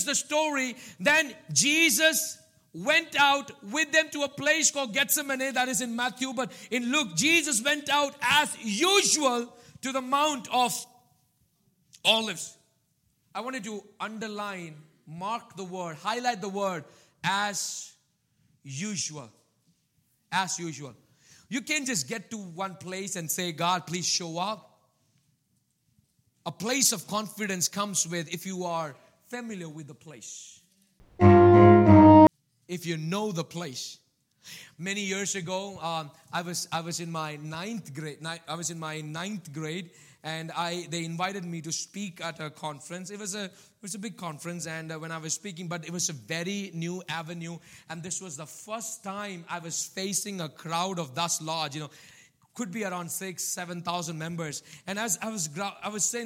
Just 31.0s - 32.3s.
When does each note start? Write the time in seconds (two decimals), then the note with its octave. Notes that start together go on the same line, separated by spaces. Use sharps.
31.21 G2 F4
31.54 G#2
31.86 G2 D#4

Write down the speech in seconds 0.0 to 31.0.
the story. Then Jesus went out with them to a place called Gethsemane, that is in Matthew, but in Luke, Jesus went out as usual to the Mount of Olives. I wanted to underline, mark the word, highlight the word as usual. As usual. You can't just get to one place and say, God, please show up. A place of confidence comes with if you are familiar with the place,